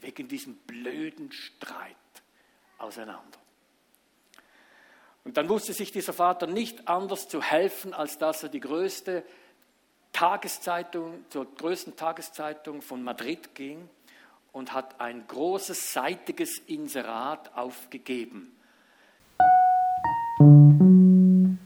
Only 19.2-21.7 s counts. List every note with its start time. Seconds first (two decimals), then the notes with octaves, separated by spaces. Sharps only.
19.40 F#5
20.04 A#5
20.40 D3
20.80 F#3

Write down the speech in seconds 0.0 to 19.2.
Wegen diesem blöden Streit auseinander. Und dann wusste sich dieser Vater nicht anders zu helfen, als dass er die größte Tageszeitung, zur größten Tageszeitung von Madrid ging und hat ein großes seitiges Inserat aufgegeben.